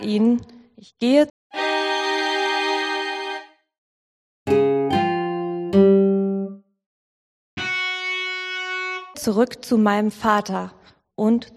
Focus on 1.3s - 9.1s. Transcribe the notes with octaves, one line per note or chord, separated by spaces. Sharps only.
D#4 G4 D#5 G#5 G6 C7
C#3 G#4
F3 F4 G5
G3
F#4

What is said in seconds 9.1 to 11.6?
zurück zu meinem Vater und